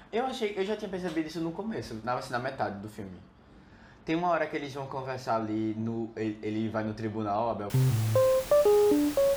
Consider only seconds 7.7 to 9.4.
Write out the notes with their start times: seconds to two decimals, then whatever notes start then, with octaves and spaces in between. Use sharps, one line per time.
7.74 C3
7.91 A2
8.15 C5
8.51 D5
8.65 G#4
8.91 D4
9.17 C#5